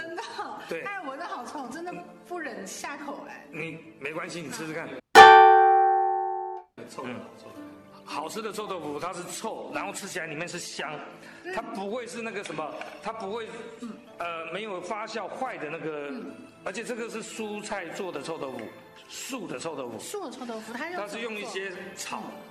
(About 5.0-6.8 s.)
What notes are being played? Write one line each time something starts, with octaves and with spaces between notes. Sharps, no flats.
F#4 A4 G5 D6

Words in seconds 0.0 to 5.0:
真的，对但是闻的好臭，真的不忍下口哎。你没关系，你吃吃看。